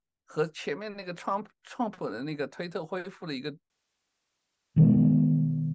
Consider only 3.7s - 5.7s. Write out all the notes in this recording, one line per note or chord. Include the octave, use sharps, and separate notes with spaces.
B2 D#3 G#3 B3